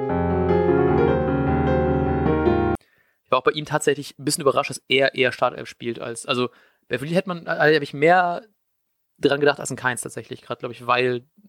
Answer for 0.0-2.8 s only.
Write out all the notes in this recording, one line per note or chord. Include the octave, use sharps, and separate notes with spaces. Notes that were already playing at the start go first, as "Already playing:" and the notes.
Already playing: C3 G#4
F2
F#3
F3 G#4
C#3 F4
F#4
D#2 G#4
A#4
F#3 C5
C#3
D#2
F#3 C5
C#3
D#2
D#3 A#4
G#2 F4